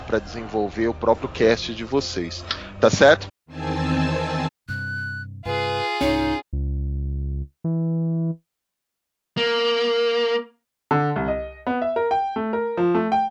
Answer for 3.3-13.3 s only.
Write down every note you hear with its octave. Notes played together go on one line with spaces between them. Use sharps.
E2 D#3 C4 G#5 A5 E6
G2 C3 F#6
G2 C3 F4 G#4 B4
C2 G#2 C#4 D#4
C#2
E3
A#3
D3
C2
D#5
B3
E5
A#4
G5
A3
A#4
F3
A3
G5